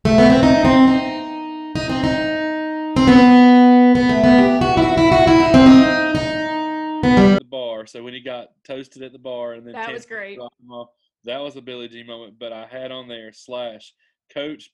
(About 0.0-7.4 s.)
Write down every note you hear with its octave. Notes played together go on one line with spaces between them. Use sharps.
A3
B3
C4
D#4
C4
D#4
D#4
C4
D#4
C4
B3
B3
A3
B3
G4
F#4
E4
F#4
E4
F#4
E4
D#4
C4
D#4
D#4
B3
G3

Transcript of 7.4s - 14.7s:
the bar. So when he got toasted at the bar and then That was great. off, that was a Billy G moment. But I had on there slash coach